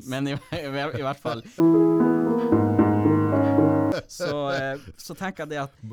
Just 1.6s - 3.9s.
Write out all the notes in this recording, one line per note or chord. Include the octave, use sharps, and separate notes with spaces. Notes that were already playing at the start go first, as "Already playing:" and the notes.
Already playing: E3 E4
G#4
B3
A#3
G#2
G#2
D#3
C#4
D#3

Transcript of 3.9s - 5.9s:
så, uh, så tenker jeg det at